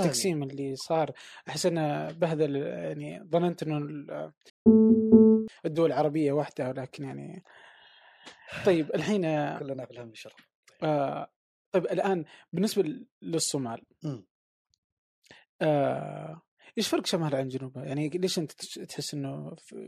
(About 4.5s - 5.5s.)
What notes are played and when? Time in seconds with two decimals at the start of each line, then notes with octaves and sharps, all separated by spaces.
4.66 A3
4.89 A3
5.12 A3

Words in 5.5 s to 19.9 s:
الدول العربية واحدة ولكن يعني طيب الحين آه، كلنا في الهم والشرف آه طيب الآن بالنسبة للصومال. آه إيش فرق شمال عن جنوبها؟ يعني ليش أنت تحس إنه